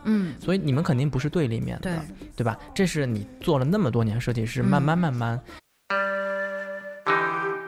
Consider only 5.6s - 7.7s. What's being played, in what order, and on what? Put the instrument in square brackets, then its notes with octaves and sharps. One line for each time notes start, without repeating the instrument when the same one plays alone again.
[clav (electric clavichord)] G3 [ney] D5
[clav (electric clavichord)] D3 E3 D#4 [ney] G4